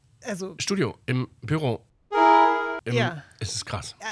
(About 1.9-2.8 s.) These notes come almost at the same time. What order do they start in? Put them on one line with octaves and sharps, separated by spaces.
G#4 A#4 E4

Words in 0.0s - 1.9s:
Also Studio, im Büro.